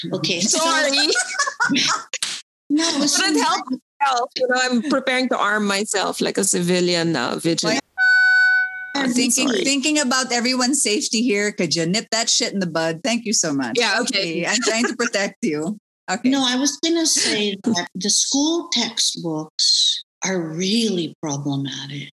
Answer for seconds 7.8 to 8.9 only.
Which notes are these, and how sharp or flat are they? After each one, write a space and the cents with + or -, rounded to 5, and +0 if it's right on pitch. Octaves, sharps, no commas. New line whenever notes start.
F#5 +20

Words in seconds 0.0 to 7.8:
Okay, so- Sorry. no, it was Couldn't help myself. You know, I'm preparing to arm myself like a civilian uh, Well, vigilante.